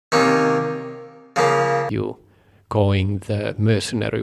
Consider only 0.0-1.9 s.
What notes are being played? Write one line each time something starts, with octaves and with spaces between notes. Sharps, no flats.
C3 D#3 A#3 C#4
C#3 F3 A#3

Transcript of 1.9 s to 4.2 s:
you going the mercenary